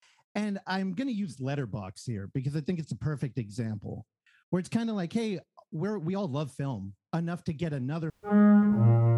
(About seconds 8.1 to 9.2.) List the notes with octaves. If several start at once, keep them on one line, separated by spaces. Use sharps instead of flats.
G#3
A#2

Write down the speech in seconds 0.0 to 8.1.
And I'm going to use Letterboxd here because I think it's a perfect example where it's kind of like, hey, we're, we all love film enough to get another